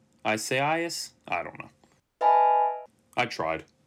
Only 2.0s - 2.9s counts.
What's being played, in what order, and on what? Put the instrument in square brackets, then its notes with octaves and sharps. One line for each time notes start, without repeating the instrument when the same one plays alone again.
[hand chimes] B4 D#5 E5 G#5 A5 B5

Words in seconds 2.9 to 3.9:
I tried.